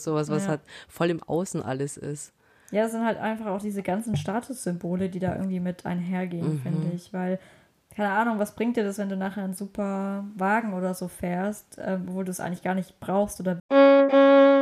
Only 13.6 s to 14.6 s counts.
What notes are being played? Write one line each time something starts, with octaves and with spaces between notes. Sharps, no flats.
C#4
C#4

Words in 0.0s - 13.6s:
sowas, was Ja. halt voll im Außen alles ist. Ja, es sind halt einfach auch diese ganzen Statussymbole, die da irgendwie mit einhergehen, finde ich. Weil, keine Ahnung, was bringt dir das, wenn du nachher einen super Wagen oder so fährst, äh, wo du es eigentlich gar nicht brauchst oder